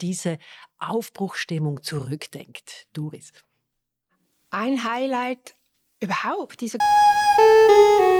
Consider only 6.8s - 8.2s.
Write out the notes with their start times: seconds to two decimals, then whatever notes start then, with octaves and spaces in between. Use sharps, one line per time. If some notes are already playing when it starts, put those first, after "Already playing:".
Already playing: G#5
7.38 A4
7.69 G#4
7.99 F#4